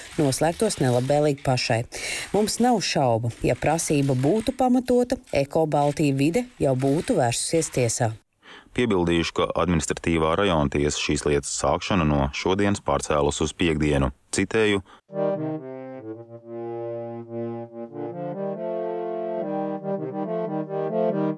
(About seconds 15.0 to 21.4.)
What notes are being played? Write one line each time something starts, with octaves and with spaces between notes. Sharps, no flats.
D#3 G3
C3 D#3
C3
A2
A#2
A#2
A#2
A#2
A#2
A#2 D3
D3 F3
D#3 G3
F3 A3
D#3 G3
D#3 G3
C3 D#3
D#3 G3
F3 A3
D#3 G3
D#3 G3
F3 A3
D#3 G3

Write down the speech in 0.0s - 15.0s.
noslēgtos nelabvēlīgi pašai. Mums nav šaubu, ja prasība būtu pamatota, Eko Baltija vide jau būtu vērsusies tiesā. Piebildīšu, ka administratīvā rajona tiesa šīs lietas sākšanu no šodienas pārcēlus uz piekdienu, citēju,